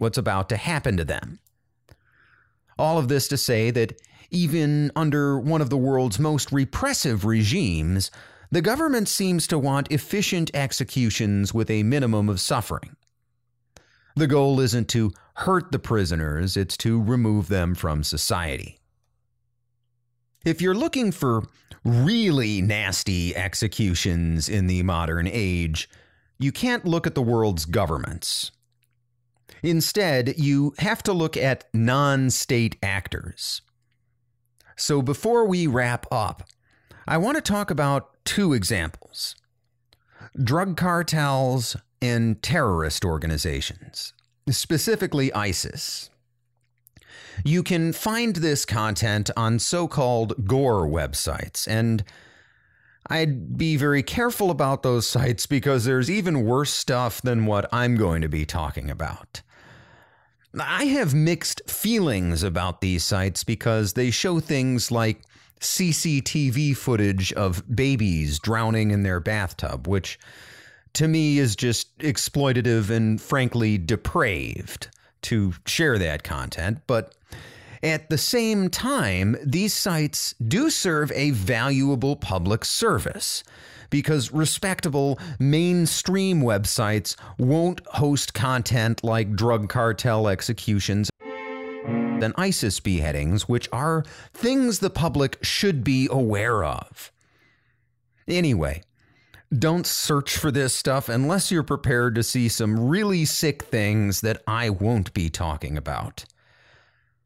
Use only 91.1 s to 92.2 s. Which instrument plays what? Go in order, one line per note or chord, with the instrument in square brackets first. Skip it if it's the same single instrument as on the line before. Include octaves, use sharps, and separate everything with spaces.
[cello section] C4 A4
A#2 C#3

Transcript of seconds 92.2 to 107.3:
and ISIS beheadings, which are things the public should be aware of. Anyway, don't search for this stuff unless you're prepared to see some really sick things that I won't be talking about.